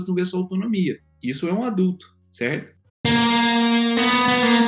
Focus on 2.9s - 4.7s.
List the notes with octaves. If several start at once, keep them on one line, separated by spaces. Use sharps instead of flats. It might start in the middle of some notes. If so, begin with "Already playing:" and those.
A#3
B3
B3
A#3